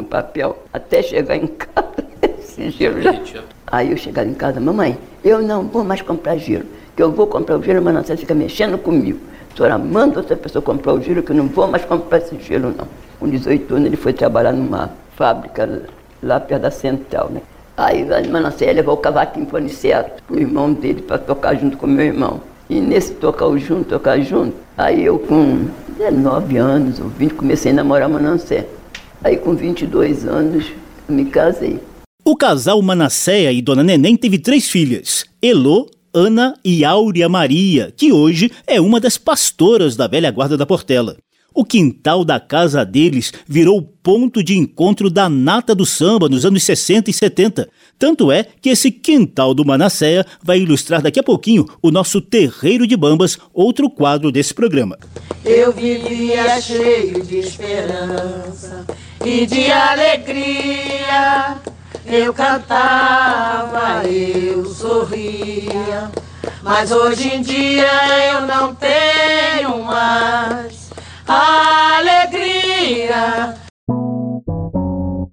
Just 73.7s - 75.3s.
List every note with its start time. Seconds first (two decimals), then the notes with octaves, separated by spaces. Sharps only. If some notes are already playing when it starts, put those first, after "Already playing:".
73.88 B2 A3 B3
74.47 F1 G2 E3
74.73 E1 F2 F#3 C#4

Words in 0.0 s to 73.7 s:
papel, até chegar em casa, gelo já... Aí eu chegava em casa, mamãe, eu não vou mais comprar gelo, que eu vou comprar o gelo, mas não, fica mexendo comigo. A senhora manda outra pessoa comprar o gelo, que eu não vou mais comprar esse gelo, não. Com 18 anos ele foi trabalhar numa fábrica lá perto da Central, né? Aí a Manassé levou o cavaquinho para o Aniceto, o irmão dele, para tocar junto com o meu irmão. E nesse tocar o junto, tocar junto, aí eu com 19 anos ou 20 comecei a namorar Manassé. Aí com 22 anos me casei. O casal Manasséia e Dona Neném teve três filhas, Elô, Ana e Áurea Maria, que hoje é uma das pastoras da velha guarda da Portela. O quintal da casa deles virou ponto de encontro da nata do samba nos anos 60 e 70. Tanto é que esse quintal do Manasséia vai ilustrar daqui a pouquinho o nosso Terreiro de Bambas, outro quadro desse programa. Eu vivia cheio de esperança e de alegria. Eu cantava, eu sorria, mas hoje em dia eu não tenho mais a alegria